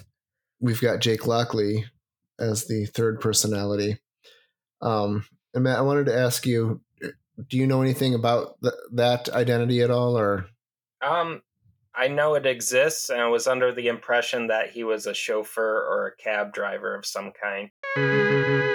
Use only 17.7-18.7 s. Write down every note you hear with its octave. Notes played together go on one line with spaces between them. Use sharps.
C#5
C#3 G#4 B4
G#3
C#3
C#3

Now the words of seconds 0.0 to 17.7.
we've got Jake Lockley as the third personality. Um, and Matt, I wanted to ask you: Do you know anything about th- that identity at all, or? Um, I know it exists, and I was under the impression that he was a chauffeur or a cab driver of some kind.